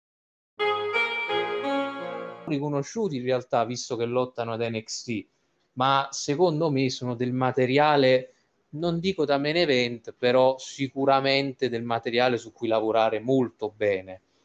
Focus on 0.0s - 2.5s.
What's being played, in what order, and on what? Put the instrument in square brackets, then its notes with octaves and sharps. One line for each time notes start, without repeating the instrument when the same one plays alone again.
[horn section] G#2 F3 G#4
A#4
A#2 F3 G#4
C#4
A#2 F3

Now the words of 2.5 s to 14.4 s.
riconosciuti in realtà visto che lottano ad NXT ma secondo me sono del materiale non dico da main event, però sicuramente del materiale su cui lavorare molto bene.